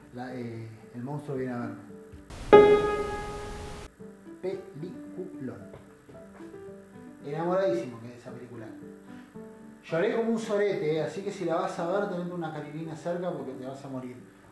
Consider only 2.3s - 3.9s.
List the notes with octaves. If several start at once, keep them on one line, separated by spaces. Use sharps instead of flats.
G#4